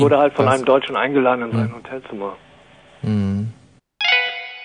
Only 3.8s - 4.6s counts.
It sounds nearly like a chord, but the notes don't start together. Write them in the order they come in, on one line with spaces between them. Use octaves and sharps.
G#5 F5 F#5 B4